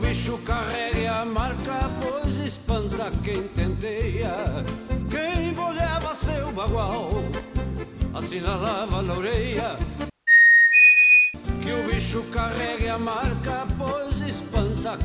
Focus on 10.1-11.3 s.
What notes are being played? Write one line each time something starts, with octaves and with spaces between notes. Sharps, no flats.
A#6
D#7
D#7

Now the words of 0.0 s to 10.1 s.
bicho carregue a marca, pois espanta quem tenteia. Quem bolhava seu bagual assinalava na orelha